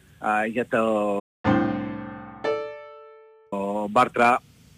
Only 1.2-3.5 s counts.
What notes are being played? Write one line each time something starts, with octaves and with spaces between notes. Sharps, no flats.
C2 A2 D3 C4 C5
A4 D5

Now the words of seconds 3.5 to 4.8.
Μπάρτρα,